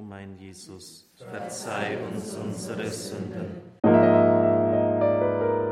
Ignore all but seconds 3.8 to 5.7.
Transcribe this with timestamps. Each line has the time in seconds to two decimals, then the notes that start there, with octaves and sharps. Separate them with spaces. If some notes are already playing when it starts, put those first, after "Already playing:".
3.84 G#2 F3 A#3 D#5
3.94 E5
4.03 D#5
4.14 E5
4.43 E5
4.73 D#5
5.01 D5
5.21 B4
5.41 A#4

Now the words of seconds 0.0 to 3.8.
mein Jesus, verzeih uns unsere Sünden,